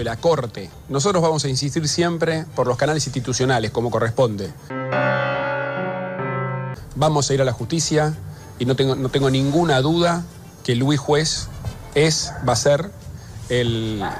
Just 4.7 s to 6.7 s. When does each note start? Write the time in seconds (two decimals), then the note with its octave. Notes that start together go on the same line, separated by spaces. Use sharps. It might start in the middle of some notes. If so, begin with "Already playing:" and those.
Already playing: C3 C4
4.92 C2 C#4
5.35 C2
5.76 F#3
6.19 C3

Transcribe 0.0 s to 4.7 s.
la Corte. Nosotros vamos a insistir siempre por los canales institucionales, como corresponde.